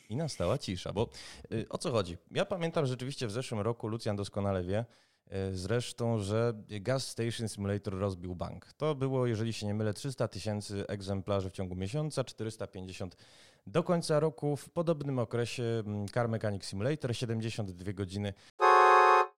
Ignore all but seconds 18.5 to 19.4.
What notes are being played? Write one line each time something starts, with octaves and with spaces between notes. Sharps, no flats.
F#4 G#4 A4 C5 C#5 D#6